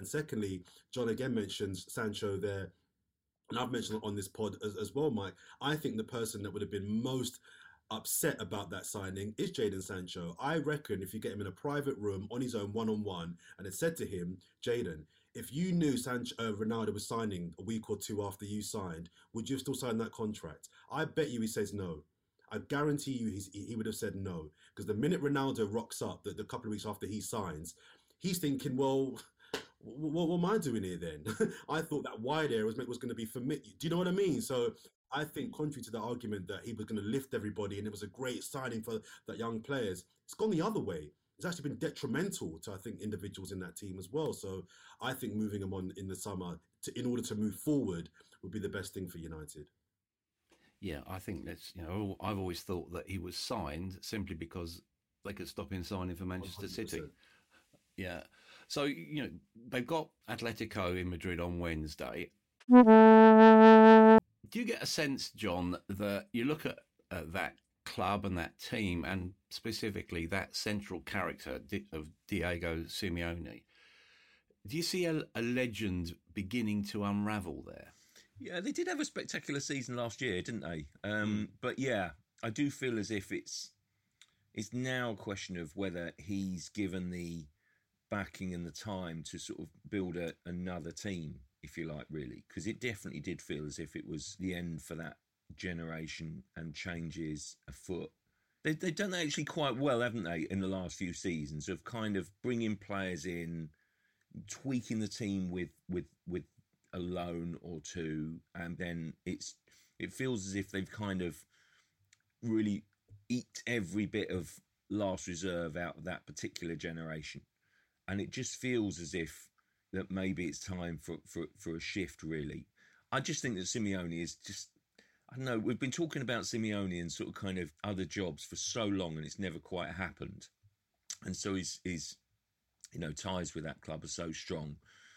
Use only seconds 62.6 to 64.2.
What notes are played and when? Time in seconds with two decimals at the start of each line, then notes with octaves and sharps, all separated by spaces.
62.70 B3
62.85 A3